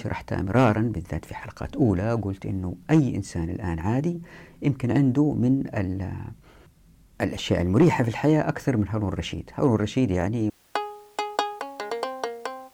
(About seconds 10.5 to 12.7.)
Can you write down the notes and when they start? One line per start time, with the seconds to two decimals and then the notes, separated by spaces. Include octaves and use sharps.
10.75 G#4
11.19 G#4
11.39 G#4
11.61 C#4
11.80 G#3
11.91 A#3
12.03 C4
12.24 A#3
12.45 C4